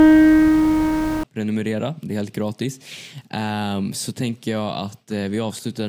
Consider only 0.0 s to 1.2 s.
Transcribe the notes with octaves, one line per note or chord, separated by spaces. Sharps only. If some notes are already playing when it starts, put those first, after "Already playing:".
Already playing: D#4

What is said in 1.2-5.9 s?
prenumerera, det är helt gratis. Ehm, så tänker jag att eh, vi avslutar